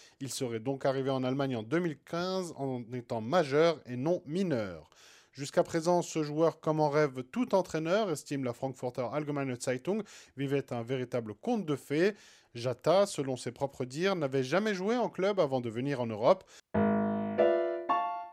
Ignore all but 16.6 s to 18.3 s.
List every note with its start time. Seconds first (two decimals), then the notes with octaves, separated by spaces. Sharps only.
16.74 G#1
17.37 F4 B4 D5 E5 F5
17.89 F5 A5 C#6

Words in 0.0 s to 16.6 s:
Il serait donc arrivé en Allemagne en 2015 en étant majeur et non mineur. Jusqu'à présent, ce joueur, comme en rêve tout entraîneur, estime la Frankfurter Allgemeine Zeitung, vivait un véritable conte de fées. Jata, selon ses propres dires, n'avait jamais joué en club avant de venir en Europe.